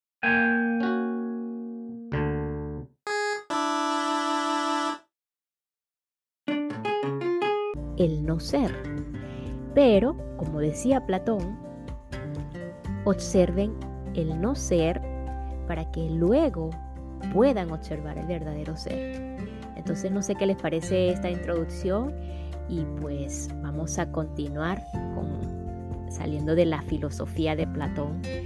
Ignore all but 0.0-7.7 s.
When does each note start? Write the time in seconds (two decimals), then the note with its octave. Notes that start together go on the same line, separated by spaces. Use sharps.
0.23 A#3 G5 G#5
0.80 C#4 F#4
2.12 D2 D3
3.07 G#4
3.50 D4 E4
6.48 D4
6.70 A2
6.85 G#4
7.03 C#3
7.21 F4
7.42 G#4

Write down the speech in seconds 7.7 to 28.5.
el no ser. Pero, como decía Platón, observen el no ser para que luego puedan observar el verdadero ser. Entonces no sé qué les parece esta introducción y pues vamos a continuar con, saliendo de la filosofía de Platón,